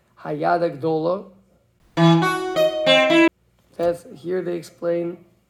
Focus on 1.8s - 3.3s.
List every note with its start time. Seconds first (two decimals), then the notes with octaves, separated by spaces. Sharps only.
1.97 E3
2.22 F#4
2.56 D#5
2.86 C4
3.10 E4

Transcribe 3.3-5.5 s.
That's, here they explain